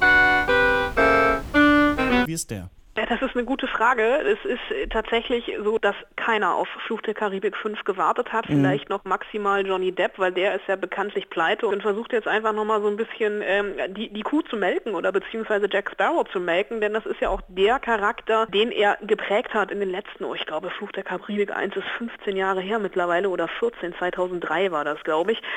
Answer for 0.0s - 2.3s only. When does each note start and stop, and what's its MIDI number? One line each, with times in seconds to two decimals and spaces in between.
0.01 0.40 62
0.01 0.40 66
0.01 0.40 71
0.01 0.40 78
0.48 0.85 60
0.48 0.85 67
0.48 0.85 71
0.97 1.34 49
0.97 1.34 58
0.97 1.34 69
0.97 1.34 72
0.97 1.34 76
1.54 1.89 62
1.97 2.05 51
1.97 2.05 60
2.10 2.21 48
2.10 2.21 54
2.10 2.21 59